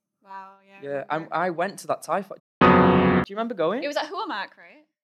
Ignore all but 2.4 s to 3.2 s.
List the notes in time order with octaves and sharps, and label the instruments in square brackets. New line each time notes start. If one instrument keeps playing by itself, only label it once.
[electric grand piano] G1 F2 C#3 F#3 B3 D#6